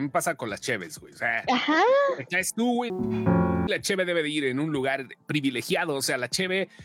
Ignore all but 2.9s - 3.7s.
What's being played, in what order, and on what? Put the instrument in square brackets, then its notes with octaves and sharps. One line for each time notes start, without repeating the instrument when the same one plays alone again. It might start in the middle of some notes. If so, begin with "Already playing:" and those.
Already playing: [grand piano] F#3
A2
[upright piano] F2 [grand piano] C#4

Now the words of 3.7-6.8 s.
La cheve debe de ir en un lugar privilegiado. O sea, la cheve